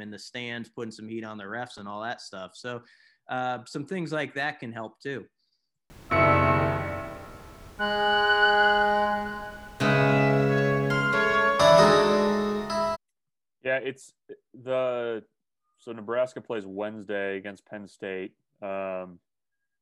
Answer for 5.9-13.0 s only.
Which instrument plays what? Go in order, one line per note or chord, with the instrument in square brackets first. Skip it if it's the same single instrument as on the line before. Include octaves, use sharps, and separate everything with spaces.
[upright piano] F#1 C#7 [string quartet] B2 D#3 G3 [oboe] E5
[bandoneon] G#3 [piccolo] F#6
[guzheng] C#3 G#3 B3 [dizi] E5
[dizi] C#5
[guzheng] C6 [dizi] F6
[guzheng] A3 [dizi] C#5
[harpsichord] E3 D4 E4 D5 F#5 D6
G#3 D#4 F#4 A4
E4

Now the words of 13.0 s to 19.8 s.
Yeah, it's the so Nebraska plays Wednesday against Penn State. Um,